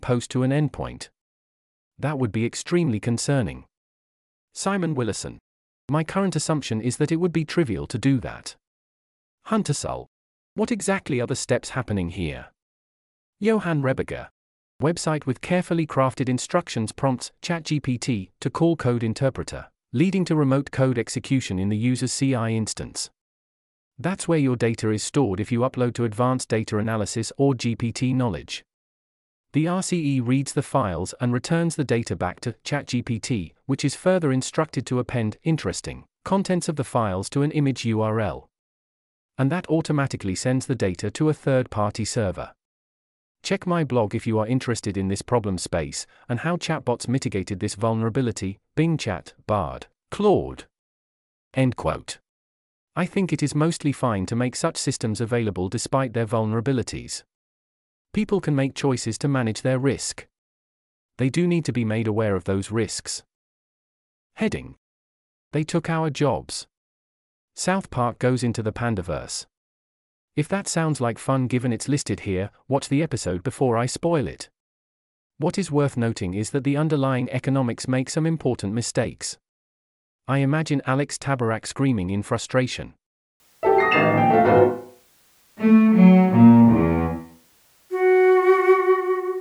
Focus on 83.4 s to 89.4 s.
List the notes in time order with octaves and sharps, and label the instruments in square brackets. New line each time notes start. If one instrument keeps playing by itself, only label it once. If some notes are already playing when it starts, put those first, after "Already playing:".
[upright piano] G4 A4 E5
D#6 A#6 C7
A1 D#3 A6 C7 E7 F7
A#1 G5
A3 F4
E2 G#2 F4 F#4 B4 C5
[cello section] A3
F#3
A#2
E2
[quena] F#4